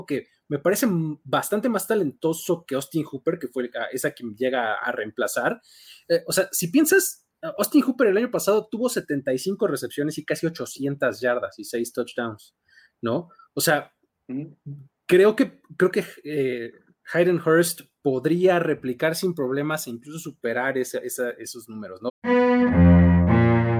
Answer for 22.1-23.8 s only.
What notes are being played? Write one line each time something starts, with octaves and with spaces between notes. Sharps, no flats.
B3
F2
A#2